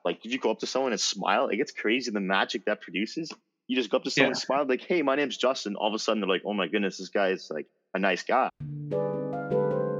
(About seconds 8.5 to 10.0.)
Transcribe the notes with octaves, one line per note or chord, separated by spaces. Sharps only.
D3 A#3
G3 D#4 G#4 B4 D5
C4 D#4
F5
D3 F#3 G#3 G4 A4 B4
C5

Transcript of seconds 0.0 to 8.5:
Like if you go up to someone and smile, it gets crazy the magic that produces. You just go up to someone Yeah. and smile, like, "Hey, my name's Justin." All of a sudden, they're like, "Oh my goodness, this guy is like a nice guy.